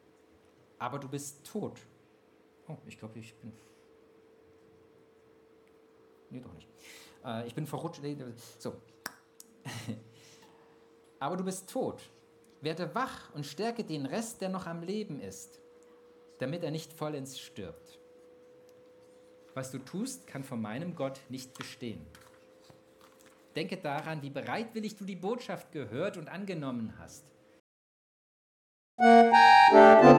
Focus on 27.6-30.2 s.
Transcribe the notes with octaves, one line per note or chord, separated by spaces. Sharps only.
A#3 F#5
G5 G#5 A#5
A3 D4 G4 A4
D3 B3 C4 F4 A5